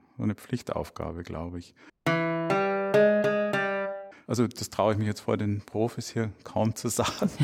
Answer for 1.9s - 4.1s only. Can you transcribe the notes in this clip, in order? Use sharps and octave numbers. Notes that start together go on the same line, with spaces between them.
E3
G3
G#3
G#3
G3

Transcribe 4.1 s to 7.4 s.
Also das traue ich mich jetzt vor den Profis hier kaum zu sagen.